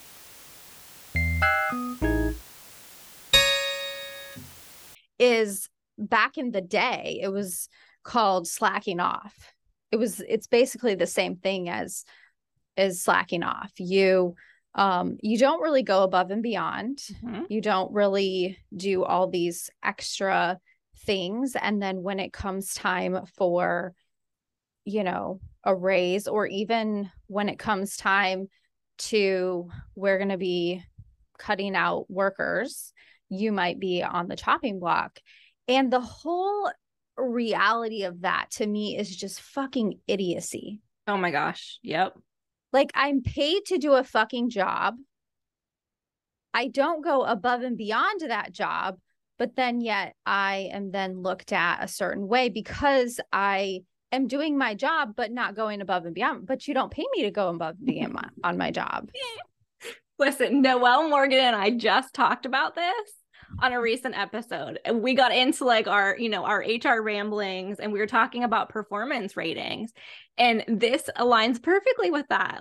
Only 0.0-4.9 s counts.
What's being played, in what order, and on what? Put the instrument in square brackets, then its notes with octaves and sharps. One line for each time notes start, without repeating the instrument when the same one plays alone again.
[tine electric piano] E2 C7
D#5 G5 E6 F#6 G#6 C7
B3 D#6
A1 D#4 E4 G#4 G#6
[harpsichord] C#5 A#5 D#6